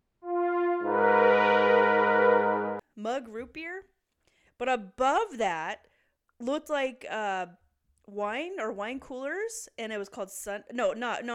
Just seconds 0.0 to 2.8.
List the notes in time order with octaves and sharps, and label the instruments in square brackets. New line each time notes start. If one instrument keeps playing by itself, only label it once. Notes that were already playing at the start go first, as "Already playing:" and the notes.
[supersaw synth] F4
[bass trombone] G#2 [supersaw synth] A#4 B4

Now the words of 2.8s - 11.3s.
Mug root beer. But above that looked like uh, wine or wine coolers, and it was called Sun. No, not no.